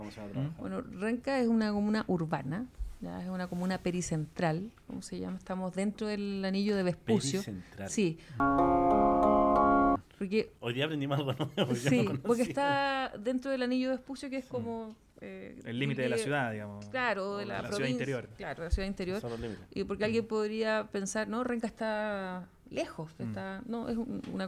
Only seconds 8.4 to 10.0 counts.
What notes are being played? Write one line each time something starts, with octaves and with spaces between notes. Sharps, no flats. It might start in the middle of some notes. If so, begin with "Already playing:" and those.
Already playing: C#3 C#4
F3
G#3
G#3
C#4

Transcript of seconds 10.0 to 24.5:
porque Hoy día aprendimos algo nuevo. no sí, porque está dentro del anillo de Vespucio que es como eh, El límite de la ciudad, digamos. Claro, O de la, ciudad provincia, interior. Claro, de la ciudad interior. Son los límites. Y porque alguien podría pensar, no, Renca está lejos, está, no, es un- una